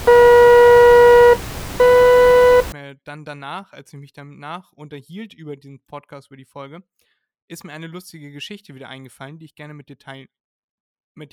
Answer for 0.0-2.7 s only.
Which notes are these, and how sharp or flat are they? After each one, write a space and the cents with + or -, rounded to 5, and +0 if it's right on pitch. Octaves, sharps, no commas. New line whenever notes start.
B4 -45
B4 +5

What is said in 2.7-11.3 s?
mir dann danach, als ich mich danach unterhielt über diesen Podcast, über die Folge, ist mir eine lustige Geschichte wieder eingefallen, die ich gerne mit dir teilen, mit